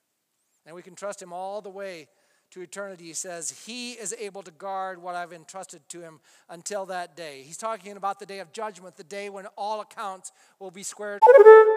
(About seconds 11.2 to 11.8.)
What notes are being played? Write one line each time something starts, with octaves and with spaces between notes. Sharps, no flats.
A5
B4
C#5
G#4
A4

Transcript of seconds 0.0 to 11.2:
And we can trust him all the way to eternity. He says, He is able to guard what I've entrusted to him until that day. He's talking about the day of judgment, the day when all accounts will be squared